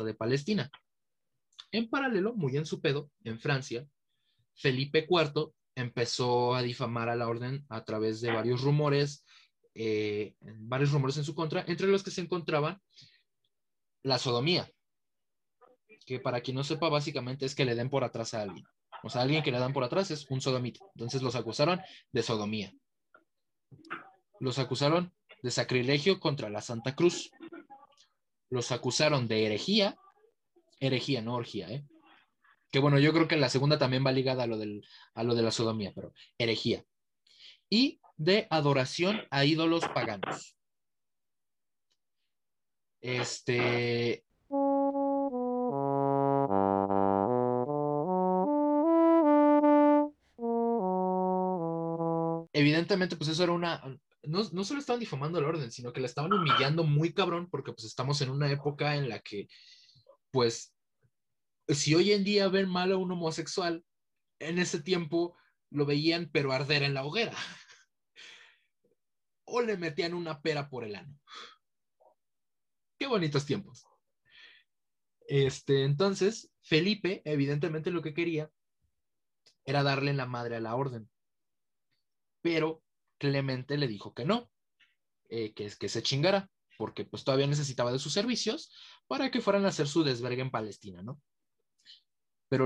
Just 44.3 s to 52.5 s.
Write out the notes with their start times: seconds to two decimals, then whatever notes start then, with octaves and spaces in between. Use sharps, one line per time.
44.52 C#4
44.92 C#4
45.31 B3
45.71 C#3
46.48 G2
46.88 G2
47.27 B2
47.66 D3
48.05 F#3
48.45 D4
48.83 E4
49.23 D4
49.62 D4
50.40 A#3
50.80 F#3
51.58 E3
51.97 E3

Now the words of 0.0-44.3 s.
de Palestina. En paralelo, muy en su pedo, en Francia, Felipe IV empezó a difamar a la orden a través de varios rumores, eh, varios rumores en su contra, entre los que se encontraban la sodomía, que para quien no sepa, básicamente es que le den por atrás a alguien. O sea, alguien que le dan por atrás es un sodomita. Entonces los acusaron de sodomía. Los acusaron de sacrilegio contra la Santa Cruz. Los acusaron de herejía. Herejía, no orgía, ¿eh? Que bueno, yo creo que la segunda también va ligada a lo, del, a lo de la sodomía, pero herejía. Y de adoración a ídolos paganos. Este,